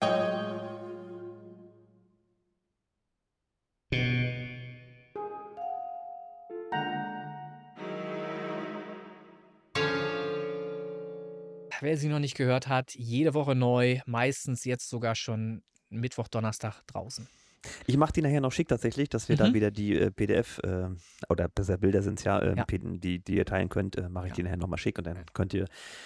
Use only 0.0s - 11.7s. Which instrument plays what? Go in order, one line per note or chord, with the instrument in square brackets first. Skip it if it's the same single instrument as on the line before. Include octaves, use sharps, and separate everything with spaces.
[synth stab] A2 F#3 G#3 [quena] F4 [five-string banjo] C#5 D#5 G5
[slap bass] B2
[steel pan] G#4
[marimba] F5 F#5
[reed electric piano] F4 A4
[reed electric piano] D3 G#3 A#3 [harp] F#5 [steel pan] A#5 [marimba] G6
[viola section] D#3 F#3 G#3 D#4 E4
[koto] D3 F3 C#4 C#5 F5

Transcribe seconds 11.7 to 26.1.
Wer sie noch nicht gehört hat, jede Woche neu, meistens jetzt sogar schon Mittwoch, Donnerstag draußen. Ich mache die nachher noch schick tatsächlich, dass wir mhm. da wieder die äh, PDF äh, oder besser Bilder sind es ja, äh, ja, die, die ihr teilen könnt, äh, mache ich die nachher nochmal schick und dann könnt ihr